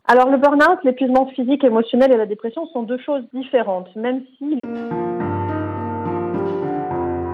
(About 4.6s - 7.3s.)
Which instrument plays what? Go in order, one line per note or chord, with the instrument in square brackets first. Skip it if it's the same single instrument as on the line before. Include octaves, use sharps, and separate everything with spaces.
[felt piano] A#3
F3
G2
D#4
A#3
F3
G3
D3
F2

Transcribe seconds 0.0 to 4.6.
Alors le burn-out, l'épuisement physique, émotionnel et la dépression sont deux choses différentes, même s'il